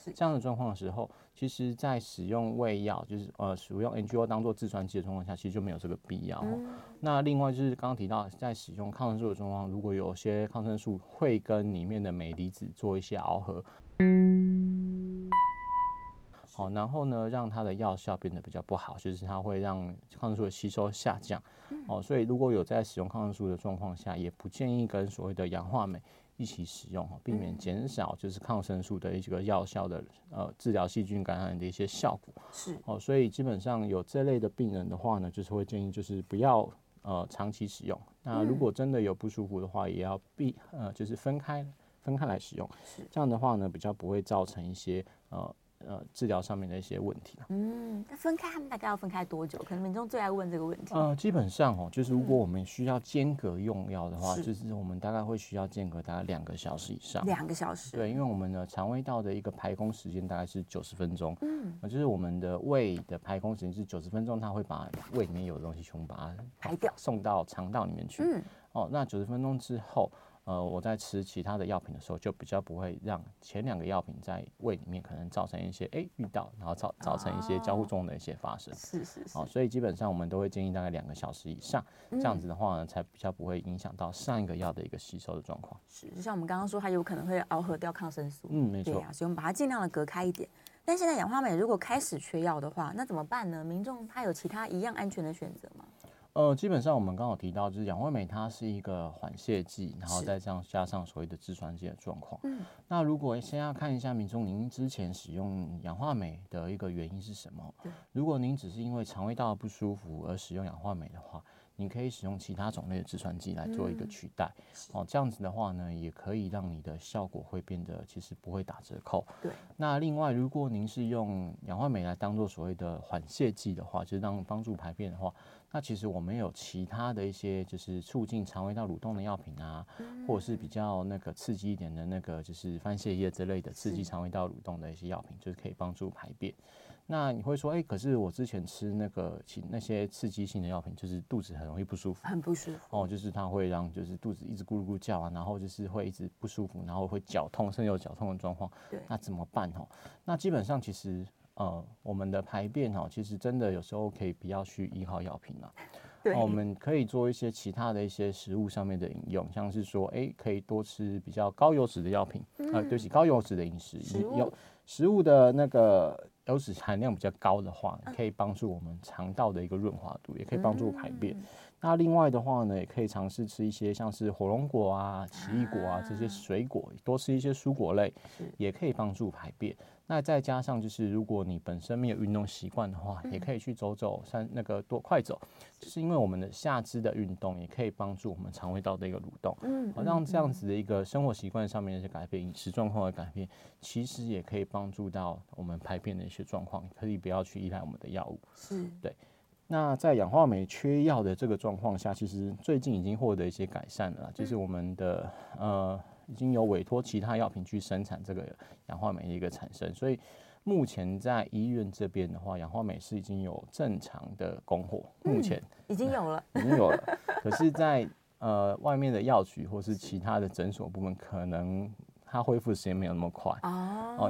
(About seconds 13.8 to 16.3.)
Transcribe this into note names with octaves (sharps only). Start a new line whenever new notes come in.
F#3
B5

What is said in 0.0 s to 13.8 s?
这样的状况的时候，其实在使用胃药，就是呃使用 NGO 当做制酸剂的状况下，其实就没有这个必要。嗯、那另外就是刚刚提到，在使用抗生素的状况，如果有些抗生素会跟里面的镁离子做一些螯合，